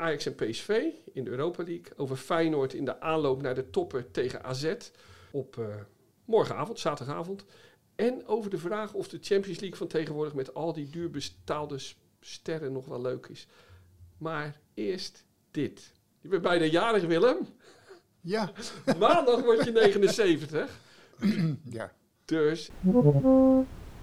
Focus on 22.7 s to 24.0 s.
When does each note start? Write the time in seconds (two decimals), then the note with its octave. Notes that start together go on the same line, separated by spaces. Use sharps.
22.83 F#3
22.92 B3
23.02 D3
23.12 C#3
23.22 C4